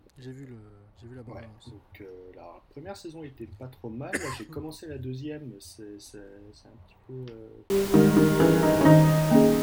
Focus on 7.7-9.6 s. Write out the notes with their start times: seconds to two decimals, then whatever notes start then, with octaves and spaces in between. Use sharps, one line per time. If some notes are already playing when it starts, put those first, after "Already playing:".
Already playing: G3
7.94 D#3 G#3
8.17 D#3
8.40 E3 C#4 G#4
8.63 D#4
8.81 C#4
8.85 D#3 D#4
9.31 A#3 C#4 G#4